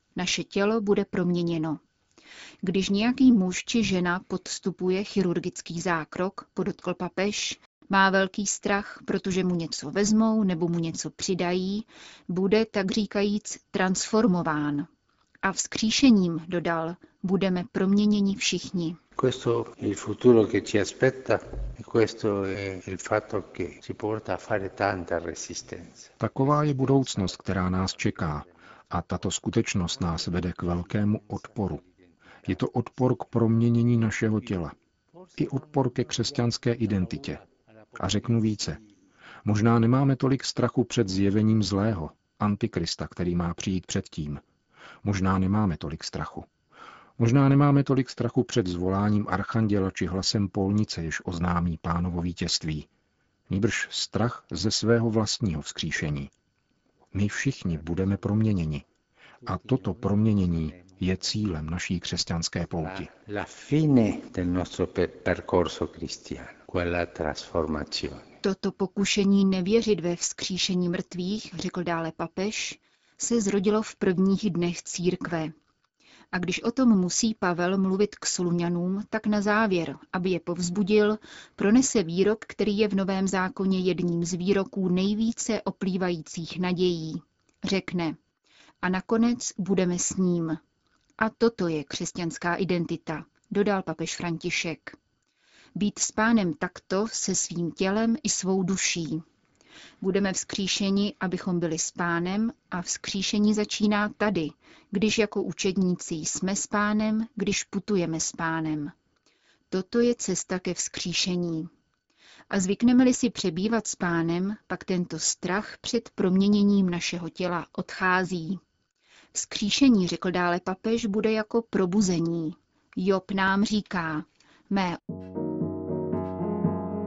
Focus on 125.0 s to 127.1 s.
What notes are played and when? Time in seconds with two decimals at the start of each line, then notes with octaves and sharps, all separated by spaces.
125.09 F#2
125.35 D#3 F#3 A#3 D#4
125.61 F#2
125.87 D#3 F#3 A#3 D#4
126.13 F#2
126.39 F3 G#3
126.64 F#2
126.91 G#3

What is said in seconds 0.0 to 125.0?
naše tělo bude proměněno. Když nějaký muž či žena podstupuje chirurgický zákrok, podotkl papež, má velký strach, protože mu něco vezmou nebo mu něco přidají, bude, tak říkajíc, transformován. A vzkříšením, dodal, budeme proměněni všichni. Questo è il futuro che ci aspetta e questo è il fatto che ci porta a fare tanta resistenza. Taková je budoucnost, která nás čeká a tato skutečnost nás vede k velkému odporu. Je to odpor k proměnění našeho těla. I odpor ke křesťanské identitě. A řeknu více. Možná nemáme tolik strachu před zjevením zlého, antikrista, který má přijít předtím. Možná nemáme tolik strachu. Možná nemáme tolik strachu před zvoláním archanděla či hlasem polnice, jež oznámí pánovo vítězství. Nýbrž strach ze svého vlastního vzkříšení. My všichni budeme proměněni. A toto proměnění je cílem naší křesťanské pouti. La fine del nostro percorso cristiano, quella trasformazione. Toto pokušení nevěřit ve vzkříšení mrtvých, řekl dále papež, se zrodilo v prvních dnech církve. A když o tom musí Pavel mluvit k Soluňanům, tak na závěr, aby je povzbudil, pronese výrok, který je v Novém zákoně jedním z výroků nejvíce oplývajících nadějí. Řekne, a nakonec budeme s ním. A toto je křesťanská identita, dodal papež František. Být s pánem takto se svým tělem i svou duší. Budeme vzkříšeni, abychom byli s pánem a vzkříšení začíná tady, když jako učedníci jsme s pánem, když putujeme s pánem. Toto je cesta ke vzkříšení. A zvykneme-li si přebývat s pánem, pak tento strach před proměněním našeho těla odchází. Vzkříšení, řekl dále papež, bude jako probuzení. Job nám říká, mé